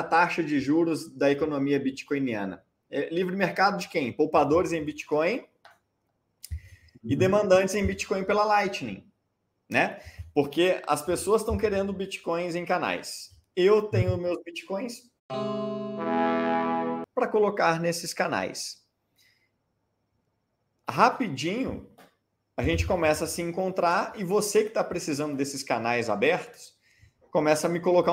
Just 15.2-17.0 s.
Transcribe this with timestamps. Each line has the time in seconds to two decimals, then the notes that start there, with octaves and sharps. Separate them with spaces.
15.30 C3 G#3
15.99 E3 B3 G#4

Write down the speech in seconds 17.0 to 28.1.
para colocar nesses canais. Rapidinho, a gente começa a se encontrar e você que está precisando desses canais abertos, começa a me colocar